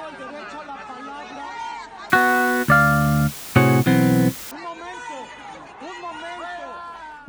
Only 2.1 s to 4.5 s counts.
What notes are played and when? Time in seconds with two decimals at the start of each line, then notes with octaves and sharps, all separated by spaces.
2.13 B3 F#4
2.68 D2 D5 F5
3.56 A2 C3 F#4 G#4 C5 C#5
3.86 B1 E3 B3 C4